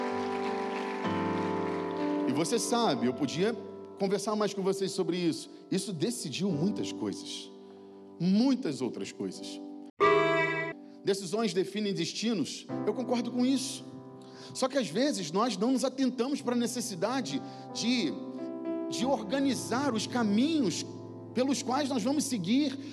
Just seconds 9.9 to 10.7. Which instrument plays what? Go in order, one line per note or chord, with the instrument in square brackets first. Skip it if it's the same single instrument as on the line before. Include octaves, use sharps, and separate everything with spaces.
[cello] D#3 E4 [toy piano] G4 G#4 D6